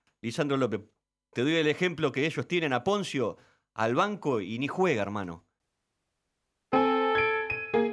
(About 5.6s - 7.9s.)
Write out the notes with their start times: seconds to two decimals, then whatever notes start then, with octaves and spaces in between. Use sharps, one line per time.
6.73 C4 A4 G#5
7.15 G#6 D7
7.50 D#7
7.74 A#3 G#4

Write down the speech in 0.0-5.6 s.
Lisandro López. Te doy el ejemplo que ellos tienen a Poncio al banco y ni juega, hermano.